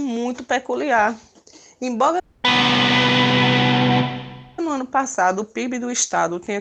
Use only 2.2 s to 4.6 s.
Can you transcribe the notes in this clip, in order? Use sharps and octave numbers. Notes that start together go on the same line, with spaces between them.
C2 B3